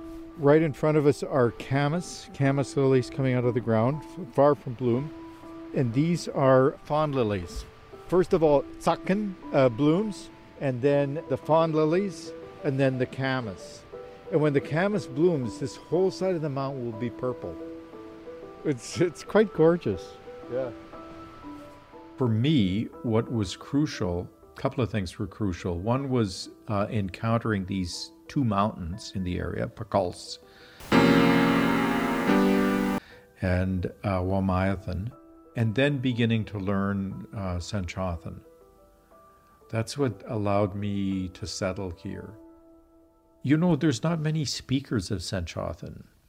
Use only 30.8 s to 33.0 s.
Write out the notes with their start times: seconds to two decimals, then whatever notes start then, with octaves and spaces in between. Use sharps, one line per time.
30.92 E2 C3 F3 A#3 C#4
32.27 G3 B3 D4 G4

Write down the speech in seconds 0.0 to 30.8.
Right in front of us are camas, camas lilies coming out of the ground, far from bloom. And these are fawn lilies. First of all, Tzakken uh, blooms, and then the fawn lilies, and then the camas. And when the camas blooms, this whole side of the mountain will be purple. it's it's quite gorgeous. Yeah. For me, what was crucial, a couple of things were crucial. One was uh, encountering these two mountains in the area, Paculse